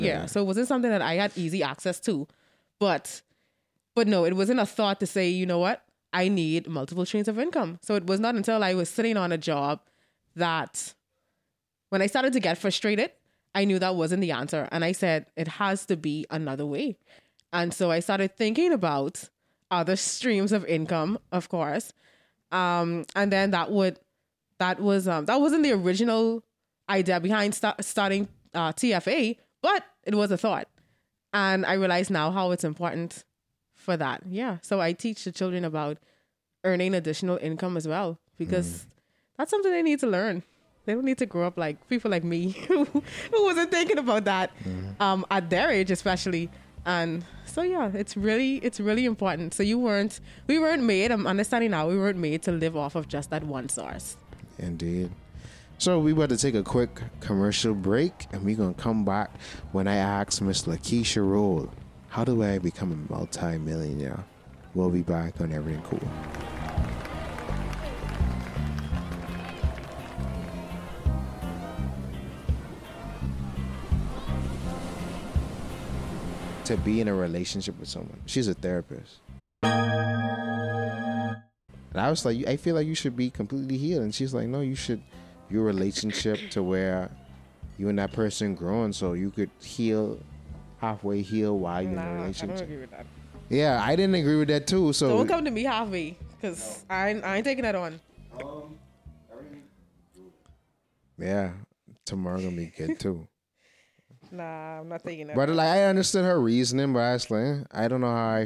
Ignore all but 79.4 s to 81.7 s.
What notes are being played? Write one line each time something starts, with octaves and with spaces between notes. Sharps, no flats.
A2 A#3 D#5 G5 G#6